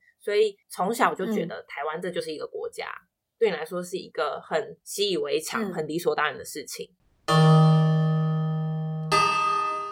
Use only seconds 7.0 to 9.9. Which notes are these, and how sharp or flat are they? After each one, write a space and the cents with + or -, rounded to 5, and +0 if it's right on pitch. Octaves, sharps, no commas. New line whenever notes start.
D#3 +20 D5 +0
D#4 +0 G4 +45 A5 +0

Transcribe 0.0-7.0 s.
所以从小就觉得台湾这就是一个国家，对你来说是一个很习以为常、很理所当然的事情。